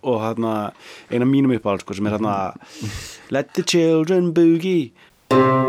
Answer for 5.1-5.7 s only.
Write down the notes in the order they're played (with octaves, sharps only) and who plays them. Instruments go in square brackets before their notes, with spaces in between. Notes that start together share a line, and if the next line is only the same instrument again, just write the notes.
[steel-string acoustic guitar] C3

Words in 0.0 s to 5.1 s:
og hérna eina mínum uppáhald sko, sem er hérna Let the children boogie